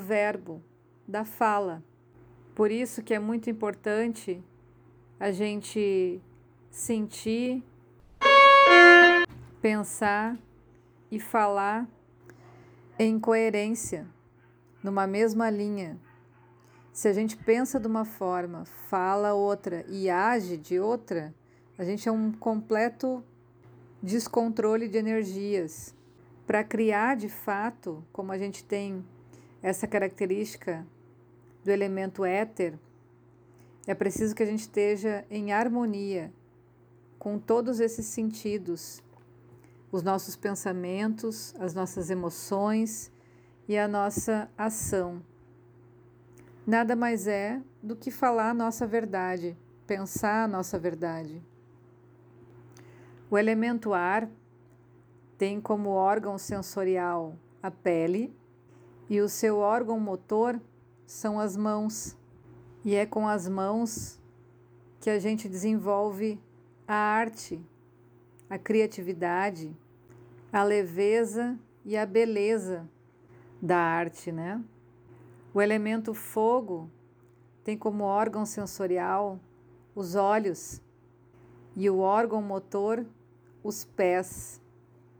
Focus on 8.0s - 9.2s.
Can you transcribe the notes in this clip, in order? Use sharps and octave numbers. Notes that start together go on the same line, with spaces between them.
C#5
F4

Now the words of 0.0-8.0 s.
verbo, da fala. Por isso que é muito importante a gente sentir,